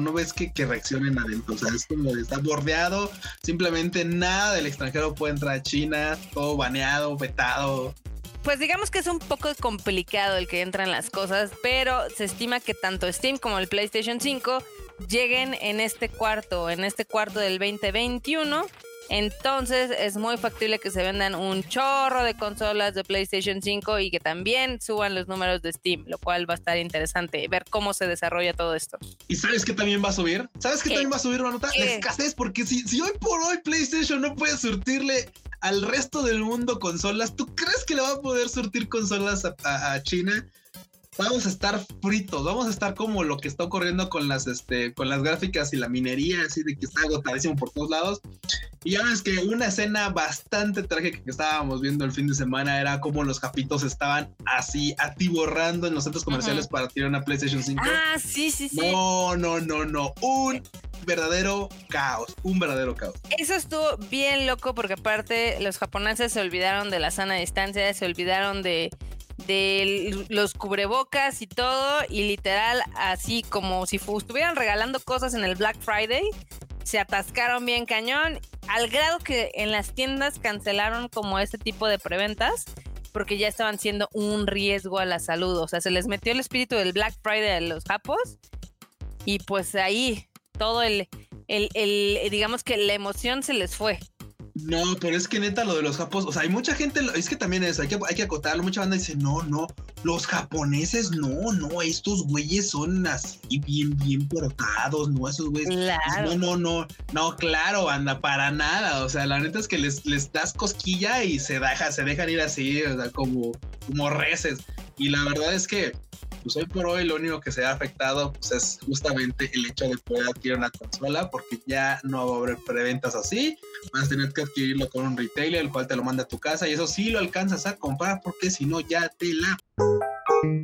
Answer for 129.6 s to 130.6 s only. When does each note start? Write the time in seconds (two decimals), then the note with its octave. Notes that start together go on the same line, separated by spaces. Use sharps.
129.78 G#2 G#4 B4
130.01 E5 G5
130.26 G#4 A#4 G5 C#6 D#6
130.43 D#3